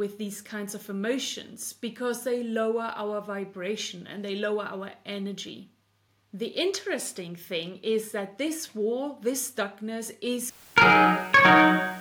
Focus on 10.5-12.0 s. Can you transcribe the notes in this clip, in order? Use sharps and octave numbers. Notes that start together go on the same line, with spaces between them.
A#4
F#3 D#4 G#4
C#5
F#3 D#4 A#4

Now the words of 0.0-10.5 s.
with these kinds of emotions because they lower our vibration and they lower our energy. The interesting thing is that this wall, this stuckness, is